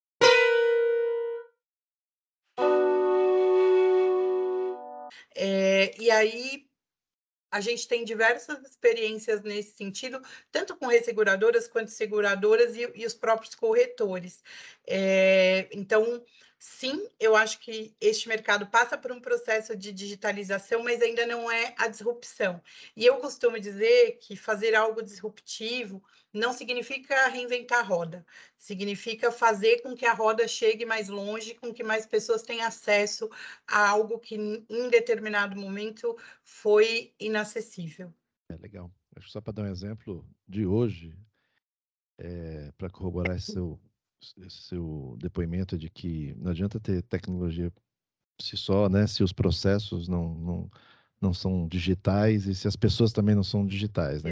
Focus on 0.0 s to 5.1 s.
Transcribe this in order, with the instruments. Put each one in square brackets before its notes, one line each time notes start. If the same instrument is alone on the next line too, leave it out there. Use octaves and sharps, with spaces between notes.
[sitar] A#4 B4
[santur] B3 D4 [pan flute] F#4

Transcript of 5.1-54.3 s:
É, e aí a gente tem diversas experiências nesse sentido, tanto com resseguradoras quanto seguradoras e, e os próprios corretores. É, então, sim, eu acho que este mercado passa por um processo de digitalização, mas ainda não é a disrupção. E eu costumo dizer que fazer algo disruptivo não significa reinventar a roda, significa fazer com que a roda chegue mais longe, com que mais pessoas tenham acesso a algo que em determinado momento foi inacessível. É legal. Acho só para dar um exemplo de hoje, é, para corroborar esse seu seu depoimento de que não adianta ter tecnologia se só, né, se os processos não, não, não são digitais e se as pessoas também não são digitais, né?